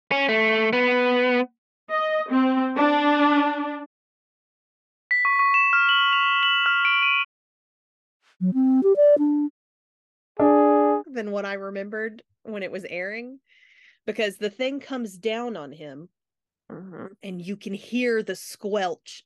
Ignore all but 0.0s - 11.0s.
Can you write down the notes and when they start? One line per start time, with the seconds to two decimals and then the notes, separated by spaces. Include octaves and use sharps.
0.11 C#4
0.29 A3
0.73 B3
1.89 D#5
2.29 C4
2.77 D4
5.11 B6
5.25 C#6
5.39 C#6
5.54 E7
5.73 F6
5.89 F#7
6.13 F7
6.43 F#7
6.66 F6
6.85 D7
7.02 D#7
8.41 F#3
8.54 C4
8.83 G4
8.96 D5
9.18 D4
10.40 D4 G#4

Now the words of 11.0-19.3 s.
than what i remembered when it was airing because the thing comes down on him Mhm. and you can hear the squelch